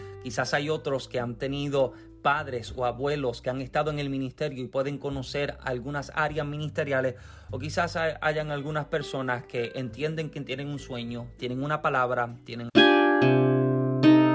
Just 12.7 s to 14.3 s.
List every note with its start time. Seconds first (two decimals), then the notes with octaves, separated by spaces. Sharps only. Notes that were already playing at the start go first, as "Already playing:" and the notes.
12.75 D4 F4 G4 G#5
13.22 C3
14.03 D#4 A4